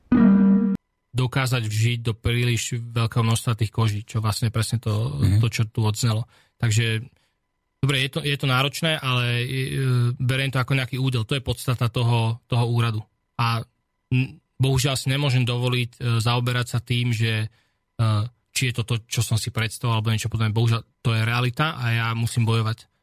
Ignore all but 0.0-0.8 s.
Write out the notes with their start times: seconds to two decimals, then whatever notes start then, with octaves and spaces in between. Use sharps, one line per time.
0.12 B3
0.15 D4
0.17 A#3
0.20 G3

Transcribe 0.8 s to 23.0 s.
dokázať vžiť do príliš veľkého množstva tých koží, čo vlastne presne to, uh-huh. to čo tu odznelo. Takže dobre, je to, je to náročné, ale e, beriem to ako nejaký údel. To je podstata toho, toho úradu. A bohužiaľ si nemôžem dovoliť e, zaoberať sa tým, že e, či je to to, čo som si predstavoval, alebo niečo podobné. Bohužiaľ, to je realita a ja musím bojovať.